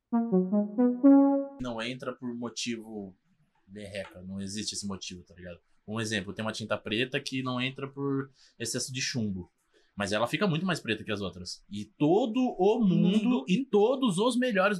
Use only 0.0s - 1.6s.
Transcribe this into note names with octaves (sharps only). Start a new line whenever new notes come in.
A#3
F#3
G#3
B3
C#4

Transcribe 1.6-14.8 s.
não entra por motivo berreca. Não existe esse motivo, tá ligado? Um exemplo, tem uma tinta preta que não entra por excesso de chumbo. Mas ela fica muito mais preta que as outras. E todo o mundo Mundo. e todos os melhores